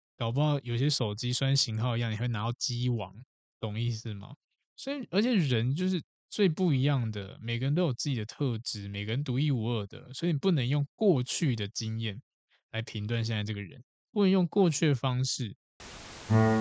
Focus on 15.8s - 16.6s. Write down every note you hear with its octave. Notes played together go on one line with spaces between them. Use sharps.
A2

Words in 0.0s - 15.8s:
搞不好有些手机虽然型号一样，你会拿到机王，懂意思吗？所以，而且人就是最不一样的，每个人都有自己的特质，每个人独一无二的，所以你不能用过去的经验来评断现在这个人。不能用过去的方式